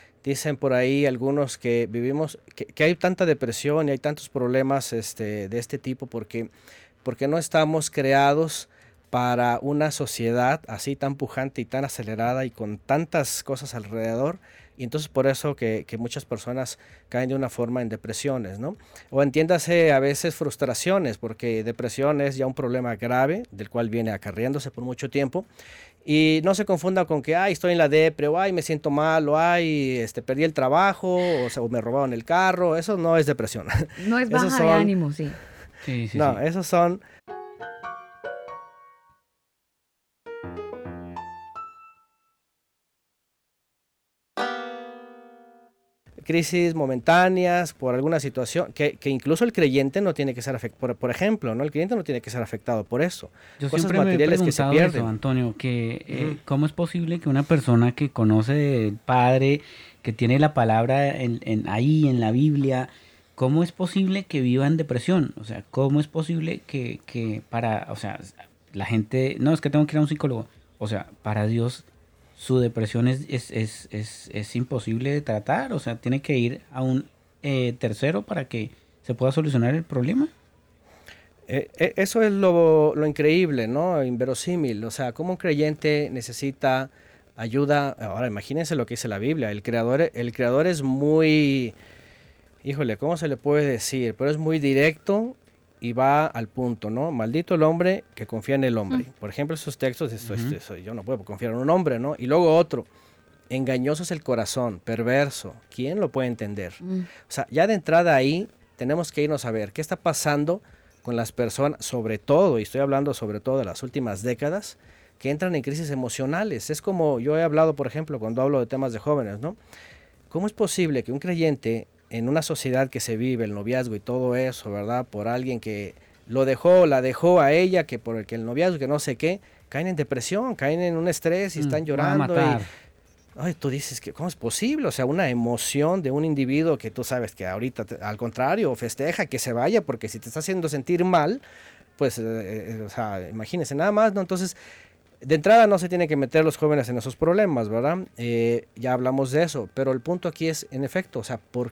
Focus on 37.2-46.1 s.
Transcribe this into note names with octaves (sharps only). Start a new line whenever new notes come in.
F#4 G#4 F#5 G#5
A#4 F5 A5 F#6 G6
F5 C#6 D6 F#6
B4 C#5 D5 F5 F#6
A#5 C#6
A#4
F2
G#4
B3
F2
A5
E6
A#3 B3 G4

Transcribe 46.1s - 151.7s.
crisis momentáneas por alguna situación, que, incluso el creyente no tiene que ser afectado, por, ejemplo, ¿no? El creyente no tiene que ser afectado por eso. Yo Cosas siempre materiales me he que se pierden. Eso, Antonio, que eh, cómo es posible que una persona que conoce el Padre, que tiene la palabra en, ahí en la Biblia, ¿cómo es posible que viva en depresión? O sea, ¿cómo es posible que, que para, o sea, la gente, no, es que tengo que ir a un psicólogo, o sea, para Dios su depresión es, es, es, es, imposible de tratar, o sea, tiene que ir a un eh, tercero para que se pueda solucionar el problema. Eh, eh, eso es lo, lo, increíble, ¿no? Inverosímil, o sea, como un creyente necesita ayuda, ahora imagínense lo que dice la Biblia, el creador, el creador es muy, híjole, ¿cómo se le puede decir? Pero es muy directo y va al punto, ¿no? Maldito el hombre que confía en el hombre. Por ejemplo, esos textos, yo no puedo confiar en un hombre, ¿no? Y luego otro, engañoso es el corazón, perverso. ¿Quién lo puede entender? Mm. O sea, ya de entrada ahí tenemos que irnos a ver qué está pasando con las personas, sobre todo, y estoy hablando sobre todo de las últimas décadas, que entran en crisis emocionales. Es como yo he hablado, por ejemplo, cuando hablo de temas de jóvenes, ¿no? ¿Cómo es posible que un creyente en una sociedad que se vive el noviazgo y todo eso, ¿verdad? Por alguien que lo dejó, la dejó a ella, que por el que el noviazgo, que no sé qué, caen en depresión, caen en un estrés y mm, están llorando. Y, ay, tú dices que cómo es posible, o sea, una emoción de un individuo que tú sabes que ahorita, al contrario, festeja que se vaya, porque si te está haciendo sentir mal, pues, eh, eh, o sea, imagínense nada más, ¿no? Entonces, de entrada no se tienen que meter los jóvenes en esos problemas, ¿verdad? Eh, ya hablamos de eso, pero el punto aquí es, en efecto, o sea, ¿por